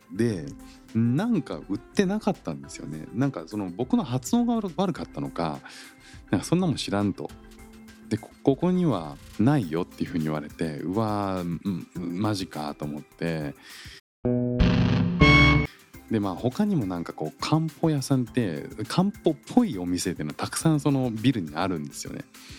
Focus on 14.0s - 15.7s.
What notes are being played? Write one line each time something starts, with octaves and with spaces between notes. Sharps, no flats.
B2
G#2 C3 F3
C2 B2 D3 E3 C#6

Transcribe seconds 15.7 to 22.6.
でまあ他にもなんかこう漢方屋さんって漢方っぽいお店っていうのはたくさんそのビルにあるんですよね。